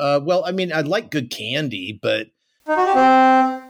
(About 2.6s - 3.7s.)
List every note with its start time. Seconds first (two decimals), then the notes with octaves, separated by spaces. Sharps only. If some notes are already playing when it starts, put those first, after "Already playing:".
2.68 D#4
2.77 F#4
2.86 G4
2.95 C4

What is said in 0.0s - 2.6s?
Uh, well, I mean, I like good candy, but